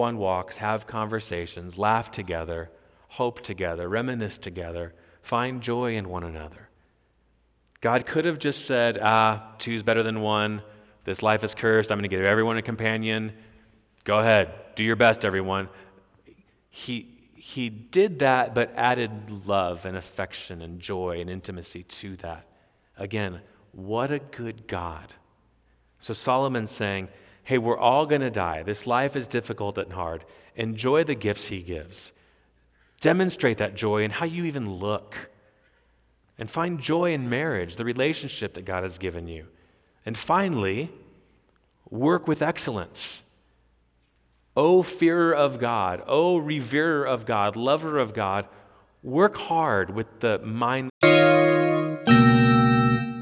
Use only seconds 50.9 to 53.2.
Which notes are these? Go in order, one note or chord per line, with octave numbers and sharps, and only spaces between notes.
D#3 F4 C#5 D#5
C#2 B2 A#3 G5 E6 A#6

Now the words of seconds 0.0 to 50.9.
on walks, have conversations, laugh together, hope together, reminisce together, find joy in one another. God could have just said, ah, two's better than one. This life is cursed. I'm going to give everyone a companion. Go ahead. Do your best, everyone. He, he did that, but added love and affection and joy and intimacy to that. Again, what a good God. So Solomon's saying, hey, we're all going to die. This life is difficult and hard. Enjoy the gifts he gives. Demonstrate that joy in how you even look. And find joy in marriage, the relationship that God has given you. And finally, work with excellence. O fearer of God, O reverer of God, lover of God, work hard with the mind